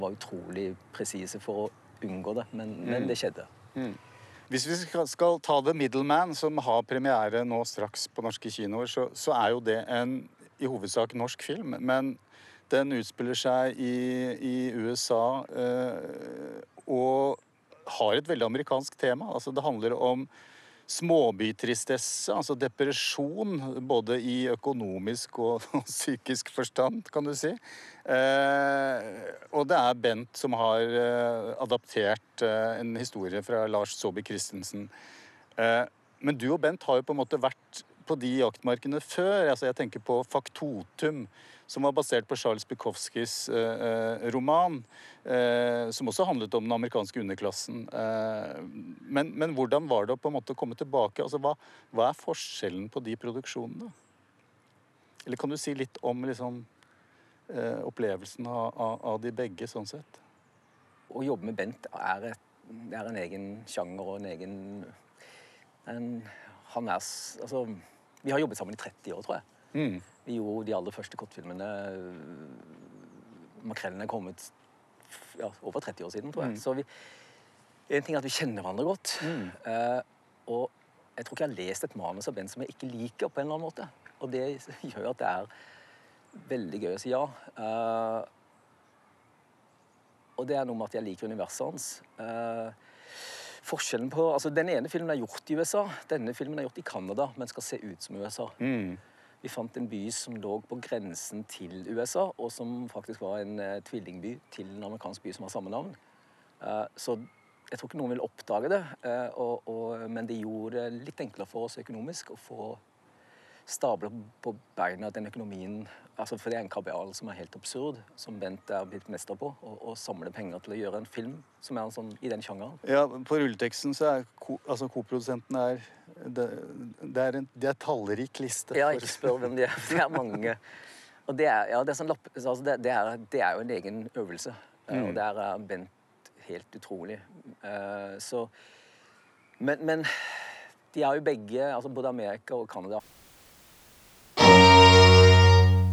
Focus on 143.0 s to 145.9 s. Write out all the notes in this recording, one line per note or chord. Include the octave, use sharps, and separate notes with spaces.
F#2 A#4